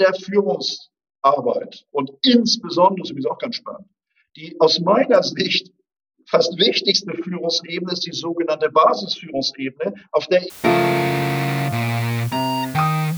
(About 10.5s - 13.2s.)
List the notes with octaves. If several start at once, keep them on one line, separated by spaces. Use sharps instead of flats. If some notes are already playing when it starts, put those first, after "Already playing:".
C#3 F3 A3 F4 A#4
A#2
C3 A#5
D#3 G5 D#6